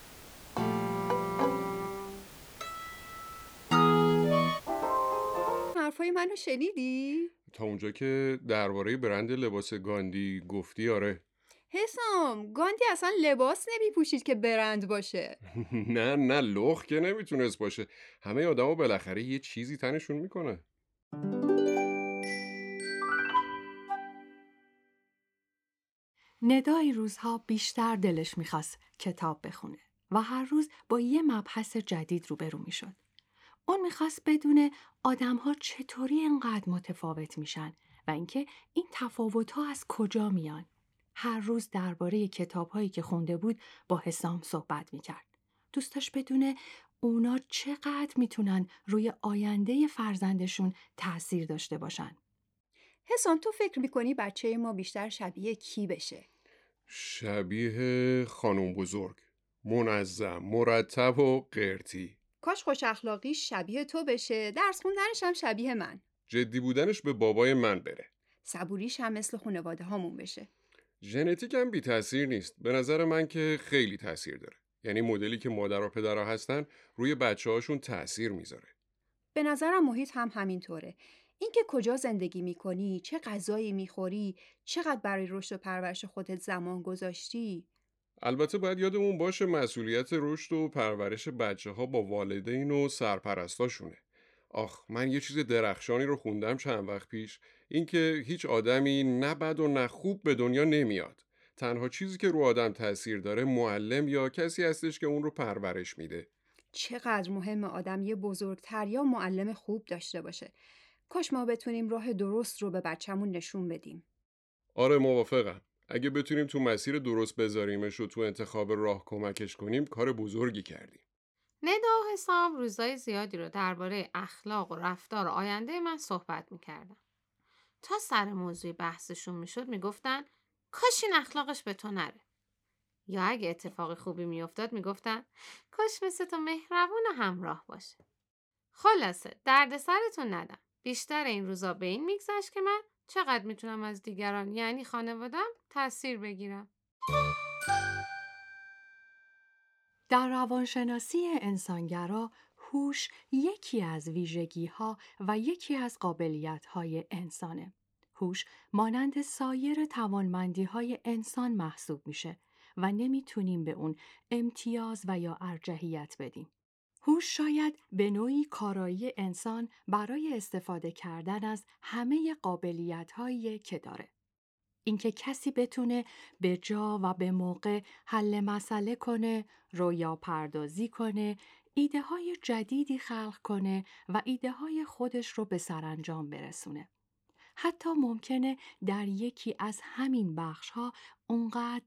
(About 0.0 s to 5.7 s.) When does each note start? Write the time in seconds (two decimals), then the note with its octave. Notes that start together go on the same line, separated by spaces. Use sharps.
0.57 A#2 F3 G3 A3 F#4
1.10 B4
1.39 C4 C#4 B4
2.61 E5
3.71 E3 B3 G#4 A#5 D#6 F6
4.28 D5 D#5 C#6
4.67 D4 E4 G4
4.82 D#4 A4 C5
5.12 G#4
5.34 F3 A5 D#6
5.46 A4 A#4 C#5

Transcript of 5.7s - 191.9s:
حرفای منو شنیدی؟ تا اونجا که درباره برند لباس گاندی گفتی آره. حسام گاندی اصلا لباس نمیپوشید که برند باشه. نه نه لخ که نمی‌تونست باشه. همه آدما بالاخره یه چیزی تنشون می‌کنه. ندای روزها بیشتر دلش می‌خواست کتاب بخونه و هر روز با یه مبحث جدید روبرو می‌شد. اون می‌خواست بدونه آدمها چطوری انقدر متفاوت میشن و اینکه این تفاوت ها از کجا میان. هر روز درباره کتابهایی که خونده بود با حسام صحبت می‌کرد. دوستاش بدونه اونا چقدر می‌تونن روی آینده فرزندشون تاثیر داشته باشن. حسام تو فکر می‌کنی بچه ما بیشتر شبیه کی بشه؟ شبیه خانم بزرگ. منظم مرتب و قرتی. کاش خوش اخلاقی شبیه تو بشه. درس خوندنش هم شبیه من. جدی بودنش به بابای من بره. صبوریش هم مثل خانواده هامون بشه. ژنتیک هم بی تاثیر نیست. به نظر من که خیلی تاثیر داره. یعنی مدلی که مادر و پدرها هستن روی بچه هاشون تاثیر می‌ذاره. به نظرم محیط هم همینطوره. اینکه کجا زندگی می‌کنی، چه غذایی می‌خوری، چقدر برای رشد و پرورش خودت زمان گذاشتی. البته باید یادمون باشه مسئولیت رشد و پرورش بچه ها با والدین و سرپرستاشونه. آخ من یه چیز درخشانی رو خوندم چند وقت پیش اینکه هیچ آدمی نه بد و نه خوب به دنیا نمیاد. تنها چیزی که رو آدم تاثیر داره معلم یا کسی هستش که اون رو پرورش میده. چقدر مهم آدم یه بزرگتر یا معلم خوب داشته باشه. کاش ما بتونیم راه درست رو به بچهمون نشون بدیم. آره موافقم. اگه بتونیم تو مسیر درست بذاریمش و تو انتخاب راه کمکش کنیم کار بزرگی کردیم. ندا و حساب روزای زیادی رو درباره اخلاق و رفتار آینده من صحبت می‌کردم. تا سر موضوع بحثشون می‌شد می‌گفتن کاش این اخلاقش به تو نره. یا اگه اتفاق خوبی میافتاد می‌گفتن کاش مثل تو مهربون و همراه باشه. خلاصه دردسرتون ندم. بیشتر این روزا به این میگذشت که من چقدر می‌تونم از دیگران یعنی خانوادم تاثیر بگیرم. در روانشناسی انسانگرا هوش یکی از ویژگی ها و یکی از قابلیت های انسانه. هوش مانند سایر توانمندی های انسان محسوب میشه و نمی‌تونیم به اون امتیاز و یا ارجحیت بدیم. هوش شاید به نوعی کارایی انسان برای استفاده کردن از همه قابلیت هایی که داره. اینکه کسی بتونه به جا و به موقع حل مسئله کنه، رویا پردازی کنه، ایده های جدیدی خلق کنه و ایده های خودش رو به سرانجام برسونه. حتی ممکنه در یکی از همین بخش ها اونقدر